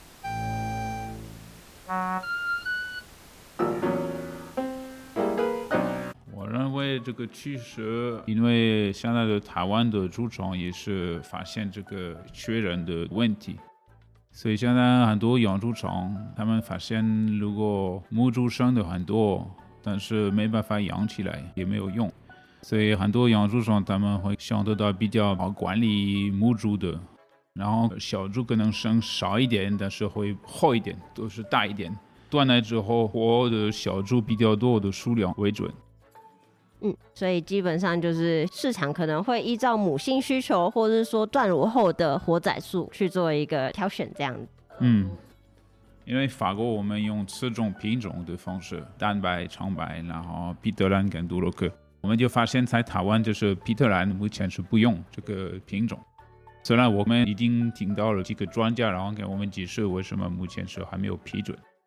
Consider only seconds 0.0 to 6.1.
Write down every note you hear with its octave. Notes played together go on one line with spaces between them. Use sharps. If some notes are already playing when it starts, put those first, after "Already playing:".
A1 G5
F#3
F6
F#6
G#1 A#2 F3 G3 E6
E2 A#2 F#3 C#4
C4
G3 G#3 A#3 E4
A#3 G#4 A#4 B4
B1 C4 D4 D#4 D#5 F#6